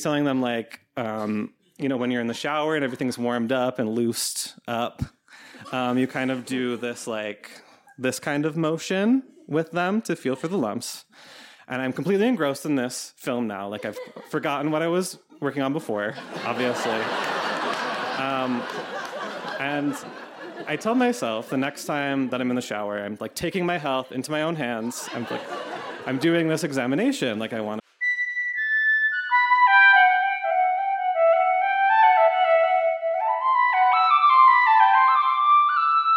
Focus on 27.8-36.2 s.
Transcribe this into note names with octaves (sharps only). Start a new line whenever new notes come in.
B6
B6
B6
A6
F#6
B5
B5
G5
F#5
G5
E5
F#5
G5
F#5
E5
F#5
G5
A5
F#5
E5
F#5
E5
F#5
E5
E5
F#5
A5
B5
C6
B5
F#5
E6
D6
D6
C6
B5
A5
G5
C6
E6
D6
C6
D6
F#6
E6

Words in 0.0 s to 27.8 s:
telling them, like, um, you know, when you're in the shower and everything's warmed up and loosed up, um, you kind of do this, like, this kind of motion with them to feel for the lumps. And I'm completely engrossed in this film now. Like, I've forgotten what I was working on before, obviously. Um, and I tell myself the next time that I'm in the shower, I'm like taking my health into my own hands. I'm like, I'm doing this examination. Like I want